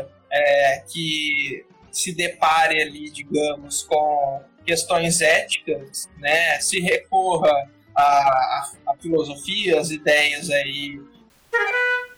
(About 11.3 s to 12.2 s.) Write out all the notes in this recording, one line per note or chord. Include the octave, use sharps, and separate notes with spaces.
A#4
G#4
G5
B4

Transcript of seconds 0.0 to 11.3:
é, que se depare ali, digamos, com questões éticas, né, se recorra a, a, filosofia, as ideias aí,